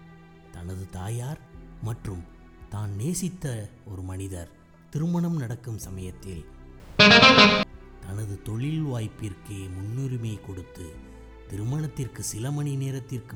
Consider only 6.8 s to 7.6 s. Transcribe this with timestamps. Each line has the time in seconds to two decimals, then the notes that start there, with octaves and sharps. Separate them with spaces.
7.00 G#3
7.11 A#3
7.22 C4
7.38 G#3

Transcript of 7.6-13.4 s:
தனது தொழில் வாய்ப்பிற்கே முன்னுரிமை கொடுத்து திருமணத்திற்கு சில மணி நேரத்திற்கு